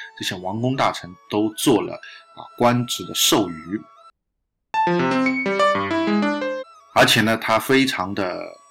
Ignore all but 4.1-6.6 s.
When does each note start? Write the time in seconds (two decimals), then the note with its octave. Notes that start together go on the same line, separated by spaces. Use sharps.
4.74 A5
4.87 F3
4.99 C3
5.11 C4
5.26 C#7
5.46 G3
5.59 D5
5.75 G2
5.91 E4
6.07 G#3
6.22 D4
6.41 C5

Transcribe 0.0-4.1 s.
这些王公大臣都做了啊官职的授予，